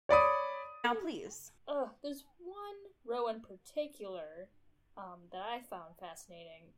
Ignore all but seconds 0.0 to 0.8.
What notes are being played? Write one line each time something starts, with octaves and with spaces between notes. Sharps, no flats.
C#5 D5 B5 D#6